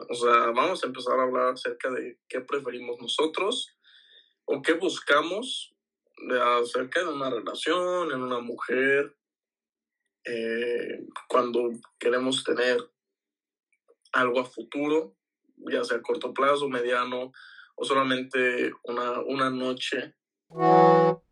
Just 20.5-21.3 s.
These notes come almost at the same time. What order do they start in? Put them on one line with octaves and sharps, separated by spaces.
E3 F#4 F#3